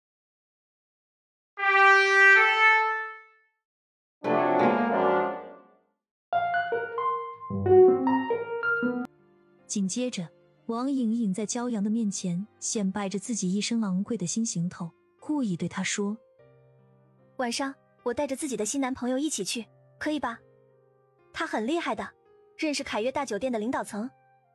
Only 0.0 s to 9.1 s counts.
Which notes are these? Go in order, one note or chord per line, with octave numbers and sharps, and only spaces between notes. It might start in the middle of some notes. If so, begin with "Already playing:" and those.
G4
A4
C3 F3 F#3 A3 D4 B4
G#3 A#3 B3
F#2 F3 D4
F5
F#6
A#4
C6
G2
F#4
C4
A#5
A#4
F6
B3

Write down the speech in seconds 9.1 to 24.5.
紧接着，王莹莹在骄阳的面前显摆着自己一身昂贵的新行头，故意对他说：“晚上我带着自己的新男朋友一起去，可以吧？他很厉害的，认识凯悦大酒店的领导层，